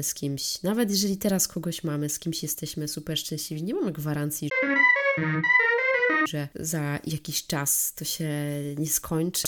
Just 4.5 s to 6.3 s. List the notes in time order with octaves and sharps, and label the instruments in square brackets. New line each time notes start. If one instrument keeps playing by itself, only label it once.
[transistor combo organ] C5
C#4
B5
C#5
D#3
B5
A#4
C5
B4
D#4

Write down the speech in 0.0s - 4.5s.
z kimś. Nawet jeżeli teraz kogoś mamy, z kimś jesteśmy super szczęśliwi, nie mamy gwarancji,